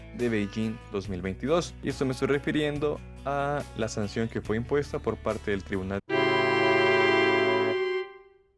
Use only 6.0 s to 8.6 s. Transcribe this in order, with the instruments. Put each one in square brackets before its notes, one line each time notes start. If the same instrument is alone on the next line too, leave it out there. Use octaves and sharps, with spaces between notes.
[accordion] A2 C#3 E4 [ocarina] F#4 [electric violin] G4 C6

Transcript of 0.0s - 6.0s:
de Beijing 2022. Y esto me estoy refiriendo a la sanción que fue impuesta por parte del Tribunal